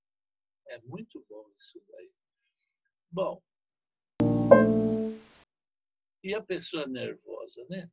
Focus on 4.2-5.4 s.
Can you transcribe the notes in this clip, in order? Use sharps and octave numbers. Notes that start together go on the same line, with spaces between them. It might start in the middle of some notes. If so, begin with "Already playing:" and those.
Already playing: A#1 D#3
A3 C5